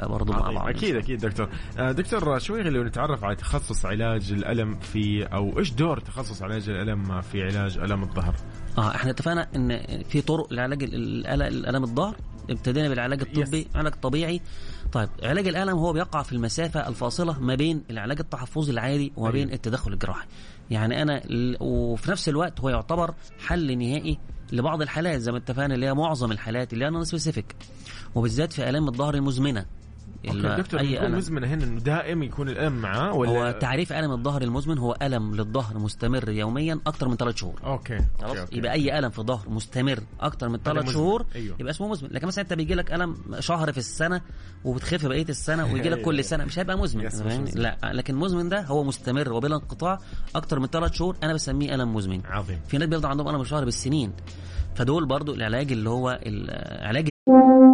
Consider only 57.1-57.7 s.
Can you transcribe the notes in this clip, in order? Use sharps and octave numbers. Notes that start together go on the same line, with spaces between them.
C4